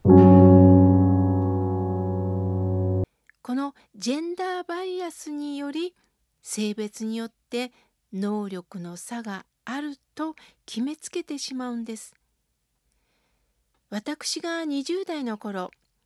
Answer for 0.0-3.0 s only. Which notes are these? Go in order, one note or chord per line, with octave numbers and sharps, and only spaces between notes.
G2 F#3 C#4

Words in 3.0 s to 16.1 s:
このジェンダーバイアスにより性別によって能力の差があると決めつけてしまうんです。私が20代の頃、